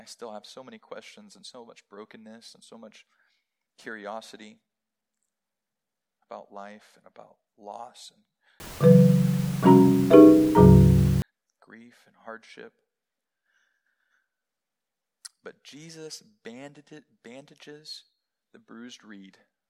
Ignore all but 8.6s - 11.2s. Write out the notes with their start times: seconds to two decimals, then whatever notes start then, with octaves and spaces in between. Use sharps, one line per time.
8.81 C#3 E3 F#3 B4
9.63 C3 F3 G3 C#4 F#4 A#5
10.10 D#4 G4 G#4 A#4 B4 E5
10.55 D2 G#2 C#3 F#3 G#4 A#5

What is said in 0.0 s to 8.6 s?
I still have so many questions and so much brokenness and so much curiosity about life and about loss and